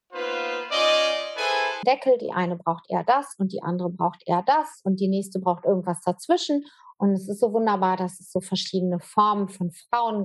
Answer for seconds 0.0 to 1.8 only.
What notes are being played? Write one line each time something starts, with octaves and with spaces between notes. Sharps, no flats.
A#3 B3 D#4 F4 B4 C5
C#4 D#4 F4 D5 D#5
E4 G#4 A4 B4 C5 G#5